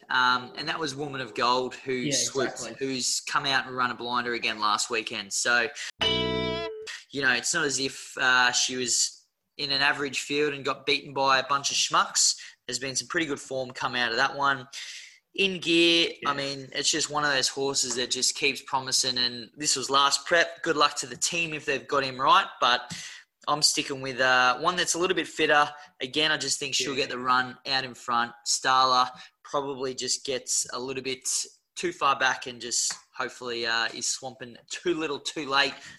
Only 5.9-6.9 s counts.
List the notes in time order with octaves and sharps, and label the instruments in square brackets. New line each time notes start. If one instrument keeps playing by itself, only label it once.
[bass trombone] B1 [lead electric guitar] E4 [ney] A4 [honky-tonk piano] F#7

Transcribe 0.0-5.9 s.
um, and that was Woman of Gold, who Yeah, swooped, exactly. who's come out and run a blinder again last weekend. So,